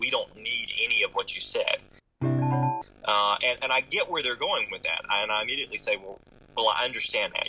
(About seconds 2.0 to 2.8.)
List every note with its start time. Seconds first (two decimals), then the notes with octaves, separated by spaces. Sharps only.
2.21 C3 D4 E4 G4 E5
2.39 D5 A5
2.51 C#5 F#5 B5
2.63 A5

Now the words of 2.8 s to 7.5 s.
Uh, and, and I get where they're going with that. And I immediately say, well, well, I understand that.